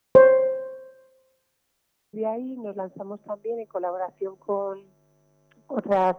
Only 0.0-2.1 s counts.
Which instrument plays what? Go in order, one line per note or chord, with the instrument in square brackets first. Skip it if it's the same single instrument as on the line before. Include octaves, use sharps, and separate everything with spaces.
[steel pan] C5 C#5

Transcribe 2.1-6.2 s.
de ahí nos lanzamos también en colaboración con otras